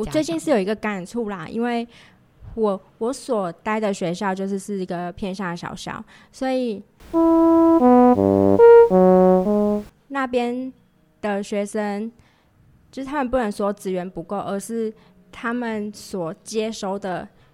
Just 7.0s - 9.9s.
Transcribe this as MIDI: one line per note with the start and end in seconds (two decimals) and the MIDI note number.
7.15 7.75 64
7.80 8.12 59
8.16 8.58 43
8.59 8.82 70
8.91 9.40 54
9.46 9.76 56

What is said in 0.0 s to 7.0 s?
我最近是有一个感触啦，因为我我所待的学校就是是一个偏向的小校，所以。